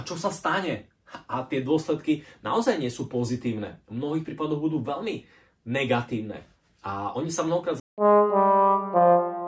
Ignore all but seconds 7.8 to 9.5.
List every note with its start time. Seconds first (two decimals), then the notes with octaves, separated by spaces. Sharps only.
8.00 G#3
8.32 G3
8.94 F3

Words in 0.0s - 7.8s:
čo sa stane. A tie dôsledky naozaj nie sú pozitívne. V mnohých prípadoch budú veľmi negatívne. A oni sa mnohokrát